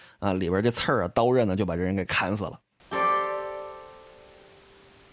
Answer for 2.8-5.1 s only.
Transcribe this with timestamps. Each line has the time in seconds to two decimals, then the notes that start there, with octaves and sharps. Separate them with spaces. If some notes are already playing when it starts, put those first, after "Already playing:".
2.91 G4 A4 C5 D5